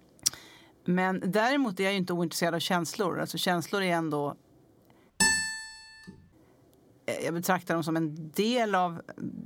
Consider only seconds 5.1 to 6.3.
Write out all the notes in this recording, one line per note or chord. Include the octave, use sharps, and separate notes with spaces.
A5